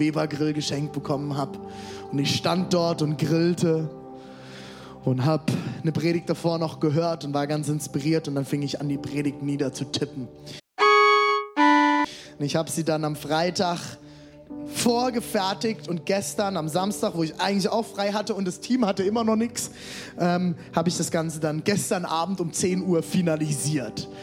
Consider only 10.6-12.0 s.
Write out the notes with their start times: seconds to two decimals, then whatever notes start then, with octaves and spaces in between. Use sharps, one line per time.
10.79 G#4 C#6
11.57 D4 B5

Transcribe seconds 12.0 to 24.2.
Und ich habe sie dann am Freitag vorgefertigt und gestern am Samstag, wo ich eigentlich auch frei hatte und das Team hatte immer noch nichts, ähm, habe ich das Ganze dann gestern Abend um 10 Uhr finalisiert.